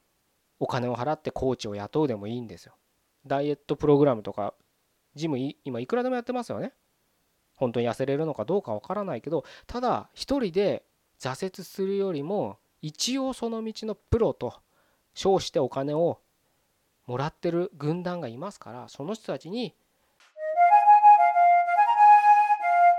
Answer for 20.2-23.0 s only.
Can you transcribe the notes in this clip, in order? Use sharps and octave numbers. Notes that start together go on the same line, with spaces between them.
D#5
F5
G#5
G#5
G#5
F5
F5
F5
G#5
A#5
G#5
F5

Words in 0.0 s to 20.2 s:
お金を払ってコーチを雇うでもいいんですよ。ダイエットプログラムとかジム今いくらでもやってますよね。本当に痩せれるのかどうかわからないけどただ一人で挫折するよりも一応その道のプロと称してお金をもらってる軍団がいますからその人たちに